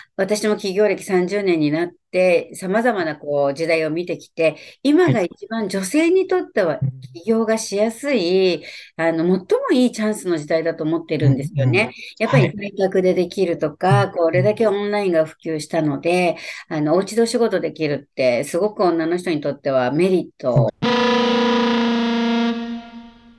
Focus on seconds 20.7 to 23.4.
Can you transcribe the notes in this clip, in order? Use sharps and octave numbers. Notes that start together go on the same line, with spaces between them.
A#3 B4